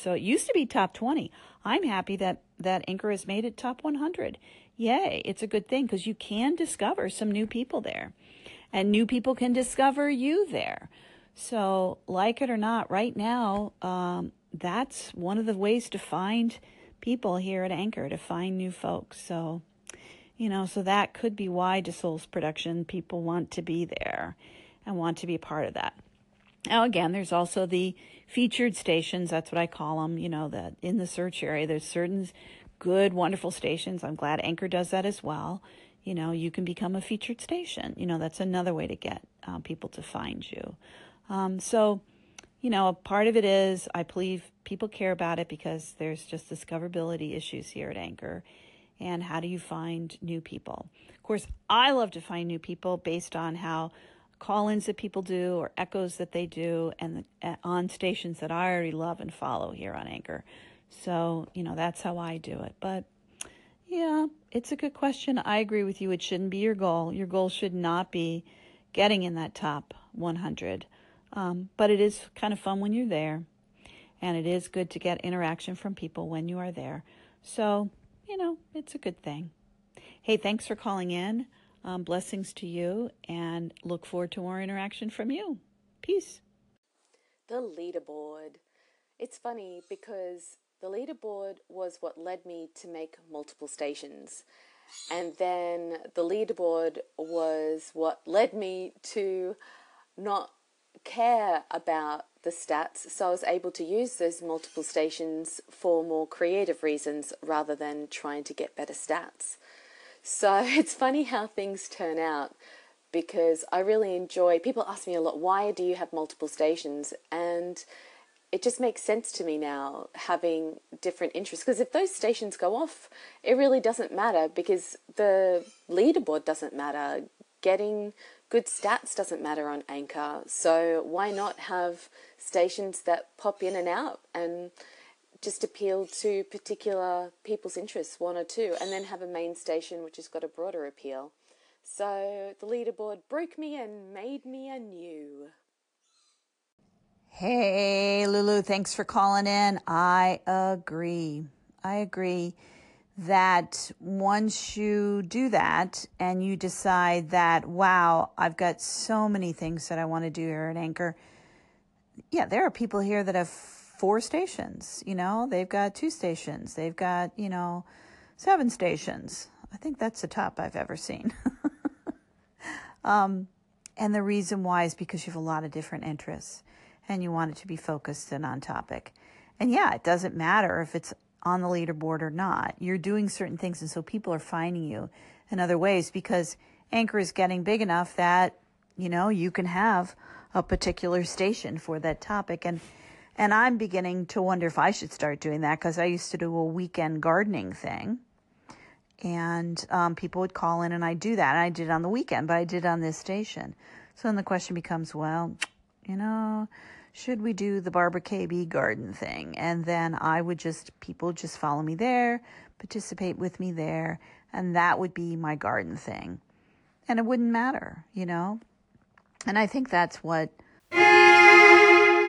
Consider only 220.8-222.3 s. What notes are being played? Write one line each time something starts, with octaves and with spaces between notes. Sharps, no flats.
F4 G#4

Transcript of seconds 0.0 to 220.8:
So it used to be top 20. I'm happy that, that Anchor has made it top 100. Yay. It's a good thing because you can discover some new people there and new people can discover you there. So like it or not, right now, um, that's one of the ways to find people here at Anchor, to find new folks. So, you know, so that could be why DeSouls production people want to be there and want to be part of that. Now, again, there's also the featured stations. That's what I call them. You know, that in the search area, there's certain good, wonderful stations. I'm glad Anchor does that as well. You know, you can become a featured station. You know, that's another way to get uh, people to find you. Um, so, you know, a part of it is I believe people care about it because there's just discoverability issues here at Anchor. And how do you find new people? Of course, I love to find new people based on how call-ins that people do or echoes that they do and the, uh, on stations that I already love and follow here on Anchor. So, you know, that's how I do it. But yeah, it's a good question. I agree with you. It shouldn't be your goal. Your goal should not be getting in that top 100. Um, but it is kind of fun when you're there. And it is good to get interaction from people when you are there. So, you know, it's a good thing. Hey, thanks for calling in. Um, blessings to you and look forward to more interaction from you. Peace. The leaderboard. It's funny because the leaderboard was what led me to make multiple stations. And then the leaderboard was what led me to not care about the stats. So I was able to use those multiple stations for more creative reasons rather than trying to get better stats. So it's funny how things turn out because I really enjoy. People ask me a lot, why do you have multiple stations? And it just makes sense to me now having different interests because if those stations go off, it really doesn't matter because the leaderboard doesn't matter. Getting good stats doesn't matter on Anchor. So why not have stations that pop in and out and just appeal to particular people's interests, one or two, and then have a main station which has got a broader appeal. So the leaderboard broke me and made me anew. Hey, Lulu, thanks for calling in. I agree. I agree that once you do that and you decide that, wow, I've got so many things that I want to do here at Anchor. Yeah, there are people here that have four stations, you know, they've got two stations, they've got, you know, seven stations. I think that's the top I've ever seen. um, and the reason why is because you have a lot of different interests and you want it to be focused and on topic. And yeah, it doesn't matter if it's on the leaderboard or not. You're doing certain things, and so people are finding you in other ways because Anchor is getting big enough that you know you can have a particular station for that topic and and I'm beginning to wonder if I should start doing that because I used to do a weekend gardening thing. And um, people would call in and I do that. And I did it on the weekend, but I did it on this station. So then the question becomes, well, you know, should we do the Barbara KB garden thing? And then I would just, people just follow me there, participate with me there, and that would be my garden thing. And it wouldn't matter, you know? And I think that's what